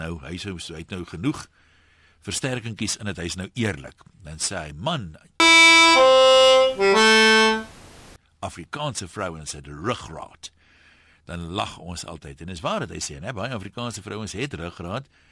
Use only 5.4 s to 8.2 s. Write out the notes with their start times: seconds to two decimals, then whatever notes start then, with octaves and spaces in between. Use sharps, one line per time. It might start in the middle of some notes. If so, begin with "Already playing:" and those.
Already playing: E4
5.96 C4
6.78 G3
6.94 A3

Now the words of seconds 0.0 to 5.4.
nou hy sou hy het nou genoeg versterkingkies in dit hy's nou eerlik. Dan sê hy man